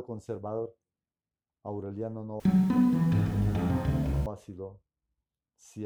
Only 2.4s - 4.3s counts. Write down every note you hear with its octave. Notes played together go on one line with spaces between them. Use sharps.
F#3
B3
E3
G#2
G1
G#2
F2
C3
D2
C#2